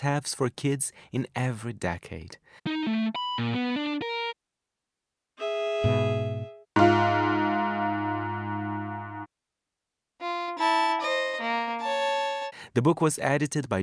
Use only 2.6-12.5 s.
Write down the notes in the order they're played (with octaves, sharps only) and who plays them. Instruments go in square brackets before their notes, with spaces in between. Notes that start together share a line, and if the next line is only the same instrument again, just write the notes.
[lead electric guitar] D#4
A3
B5
A#2
B3
D4
A#4
[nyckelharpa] G#4 E5
[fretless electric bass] G#2 B2
[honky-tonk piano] G#2 F4
[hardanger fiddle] F4
E4 A5
C5 D#5
A#3
C#5 A5